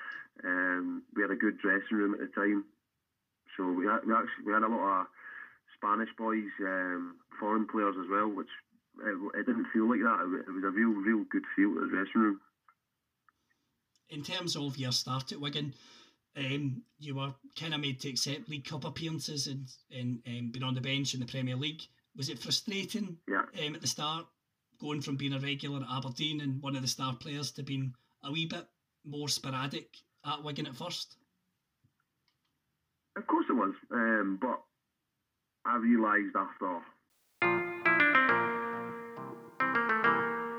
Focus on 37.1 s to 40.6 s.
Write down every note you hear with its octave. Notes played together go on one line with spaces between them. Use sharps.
A#2 F3 F4
A#2 F3 E4
D4
C4
A#2 F3 A#3
A#2 F3
C3 E3 G3
C3 E3 G3 C4
A#3
A3
C3 E3 G3 A#3